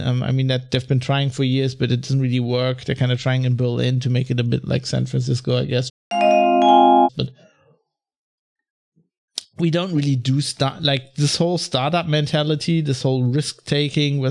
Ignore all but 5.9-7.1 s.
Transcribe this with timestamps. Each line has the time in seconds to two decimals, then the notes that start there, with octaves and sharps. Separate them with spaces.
6.11 G#3 C4 F4 F5
6.21 D#5
6.31 F5
6.40 G#3 C4 F4
6.62 G#5
6.68 G#3 C4 F4 G5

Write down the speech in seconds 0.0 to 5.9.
Um, I mean that they've been trying for years, but it doesn't really work. They're kind of trying in Berlin to make it a bit like San Francisco, I guess.